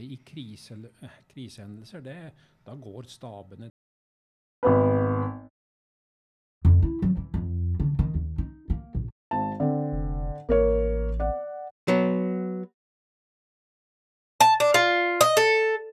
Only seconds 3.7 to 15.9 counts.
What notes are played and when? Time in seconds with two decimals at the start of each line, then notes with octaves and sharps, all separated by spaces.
4.63 G#1 B3 B4
6.65 F2
6.82 E4
7.02 F#3
7.17 E3
7.34 F2
7.80 D3
7.99 D#3
8.15 D#2
8.38 D#4
8.70 A#3
8.95 A#1
9.31 G#1 A5
9.60 D3 C4
9.92 F1
10.49 A1 A#3 A#4 C#5
11.20 D5 F#5
11.88 F#3 B3
14.40 A5
14.60 D4
14.74 F4
15.21 D#5
15.37 A4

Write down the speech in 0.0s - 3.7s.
i krise, eh, krisehendelser. Det, da går stabene